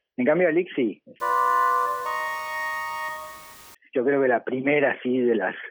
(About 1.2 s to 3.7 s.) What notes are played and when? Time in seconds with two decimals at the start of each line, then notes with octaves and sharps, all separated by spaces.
1.21 F4 B4 D5
2.05 D#5 A#5 C#6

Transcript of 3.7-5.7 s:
yo creo que la primera sí de las,